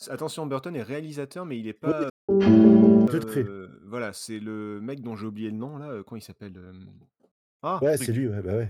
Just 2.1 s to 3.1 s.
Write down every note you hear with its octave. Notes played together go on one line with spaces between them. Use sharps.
G3
A2
G3
G3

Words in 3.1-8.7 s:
Oui, euh, voilà, c'est le mec dont j'ai oublié le nom là. euh, Comment il s'appelle euh, Ah, Ouais, c'est lui, ouais, bah ouais.